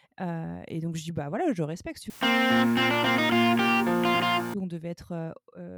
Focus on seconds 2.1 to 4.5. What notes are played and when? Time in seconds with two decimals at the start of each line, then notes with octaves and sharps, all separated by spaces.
2.22 A#3 C4
2.50 A#2
2.77 A#2 C4
2.91 D4
3.04 A#3 C4
3.18 D#4
3.32 A#2 F4
3.59 A#2 G4
3.87 F3
4.05 F4
4.14 A#2
4.22 F4